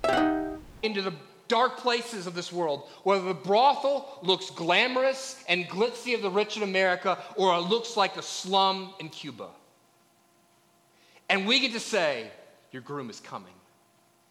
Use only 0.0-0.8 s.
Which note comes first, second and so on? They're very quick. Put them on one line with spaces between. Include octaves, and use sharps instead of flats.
E5 G4 F#5 D#4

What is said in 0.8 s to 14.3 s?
into the dark places of this world, whether the brothel looks glamorous and glitzy of the rich in America or it looks like the slum in Cuba. And we get to say, Your groom is coming.